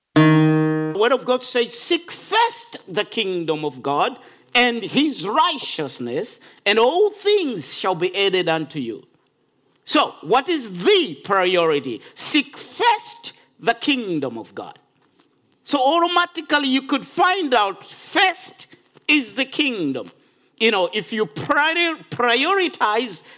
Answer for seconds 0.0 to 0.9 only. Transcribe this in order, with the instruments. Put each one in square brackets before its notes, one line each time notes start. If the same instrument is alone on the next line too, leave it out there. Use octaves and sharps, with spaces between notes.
[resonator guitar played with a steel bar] D#3